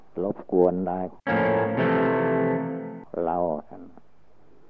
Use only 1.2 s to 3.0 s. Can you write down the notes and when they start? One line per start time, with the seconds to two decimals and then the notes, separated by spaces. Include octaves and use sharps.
1.27 A2 F3 A#3 C#4
1.77 C3 E3 F3 A3